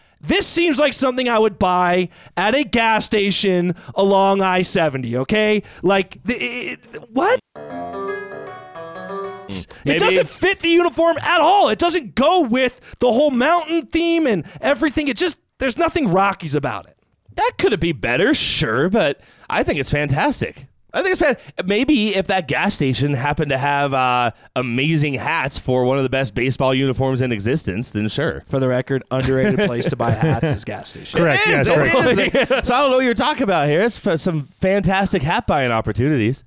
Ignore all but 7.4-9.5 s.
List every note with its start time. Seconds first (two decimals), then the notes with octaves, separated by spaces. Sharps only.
7.56 D2
7.70 F2
7.93 G3
8.08 G#4
8.32 D2
8.47 F#4
8.75 E3
8.95 F#3
9.09 G3
9.24 F#4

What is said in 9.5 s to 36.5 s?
Mm. it doesn't fit the uniform at all. It doesn't go with the whole mountain theme and everything. It just, there's nothing Rockies about it. that could be better, sure, but I think it's fantastic. I think it's fan- maybe if that gas station happened to have uh, amazing hats for one of the best baseball uniforms in existence, then sure. For the record, underrated place to buy hats is gas station. Correct. It Yes, is, correct. it is. so I don't know what you're talking about here. It's for some fantastic hat buying opportunities.